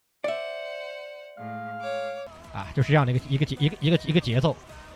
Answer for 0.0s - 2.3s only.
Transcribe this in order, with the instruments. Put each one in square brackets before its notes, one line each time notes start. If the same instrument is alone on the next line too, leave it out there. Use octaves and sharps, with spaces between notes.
[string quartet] C5 F#5 [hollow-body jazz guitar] D5 E5
[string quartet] A2 [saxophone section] G#3 F5
[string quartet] C#5 D6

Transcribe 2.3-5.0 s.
啊，就是这样的一个一个节一个一个一个节奏。